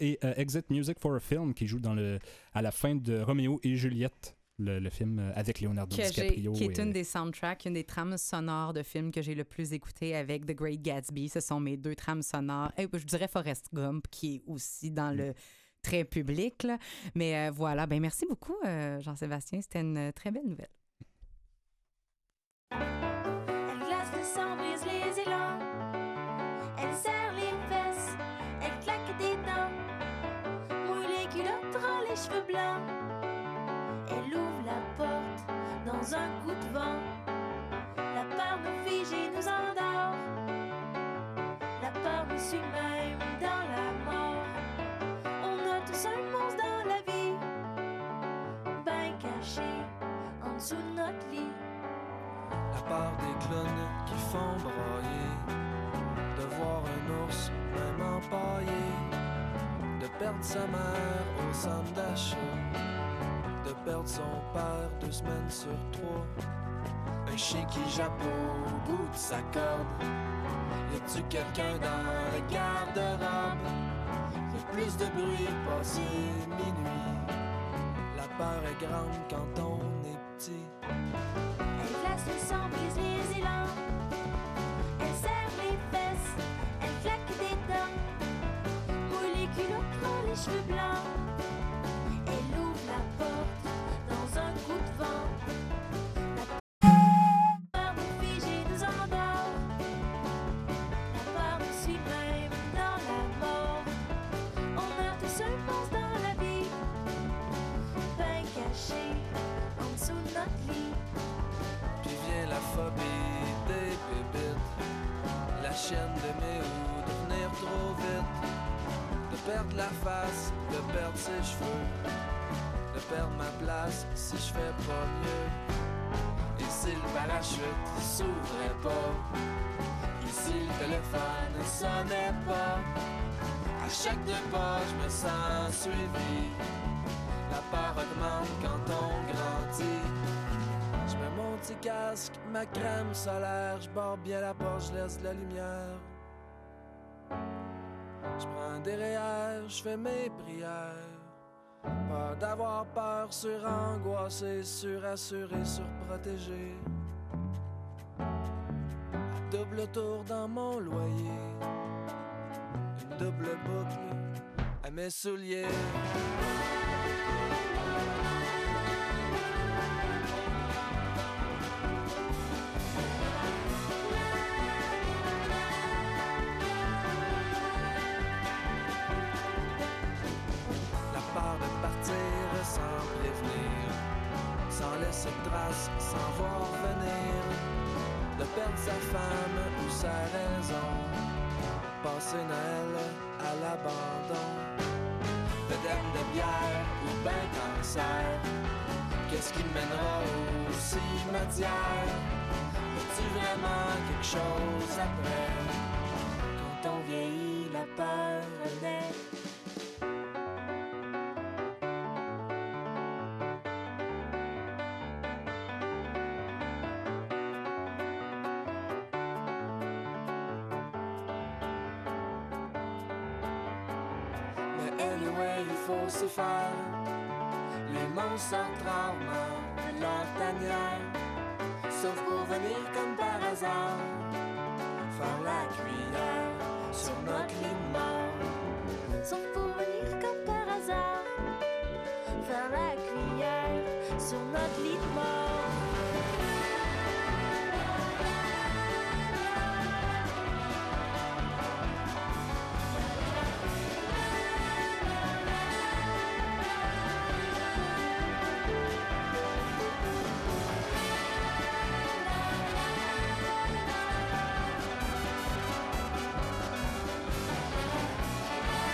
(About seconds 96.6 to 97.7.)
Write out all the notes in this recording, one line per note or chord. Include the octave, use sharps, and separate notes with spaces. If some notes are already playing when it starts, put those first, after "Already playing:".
F3 G3 G#5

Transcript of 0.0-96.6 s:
Et euh, Exit Music for a Film, qui joue dans le, à la fin de Roméo et Juliette. Le, le film euh, avec Leonardo que DiCaprio. qui est et- une des soundtracks, une des trames sonores de films que j'ai le plus écouté avec The Great Gatsby. Ce sont mes deux trames sonores. Et je dirais Forrest Gump, qui est aussi dans le très public. là. Mais euh, voilà, ben merci beaucoup, euh, Jean-Sébastien. C'était une euh, très belle nouvelle. Un coup de vent. La peur nous fige et nous endort. La peur nous suit dans la mort. On a tous un monstre dans la vie, ben caché en dessous de notre lit. La part des clones qui font broyer De voir un ours même empaillé De perdre sa mère au centre d'achat De perdre son père deux semaines sur trois. Un chien qui jappe au bout de sa corde. Y a-tu quelqu'un dans le garde-robe? A plus de bruit passé minuit. La peur est grande quand on est petit